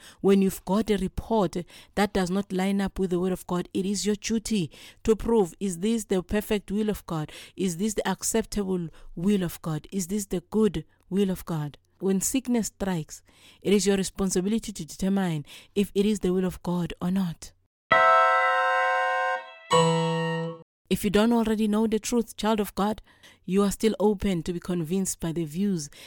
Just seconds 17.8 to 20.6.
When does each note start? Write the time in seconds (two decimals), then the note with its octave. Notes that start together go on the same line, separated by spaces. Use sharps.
17.92 C5 E5 F#5 A#5
19.71 E3 A#5 B5 C#6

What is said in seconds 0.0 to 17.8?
When you've got a report that does not line up with the Word of God, it is your duty to prove is this the perfect will of God? Is this the acceptable will of God? Is this the good will of God? When sickness strikes, it is your responsibility to determine if it is the will of God or not.